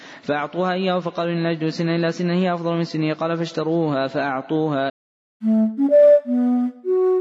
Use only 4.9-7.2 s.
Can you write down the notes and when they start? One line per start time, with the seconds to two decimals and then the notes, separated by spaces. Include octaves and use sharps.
5.42 A3
5.78 C#4
5.90 D5
6.26 B3
6.85 F#4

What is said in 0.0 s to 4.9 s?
فأعطوها إياه فقالوا لا نجد سنا إلا سنا هي أفضل من سنة قال فاشتروها فأعطوها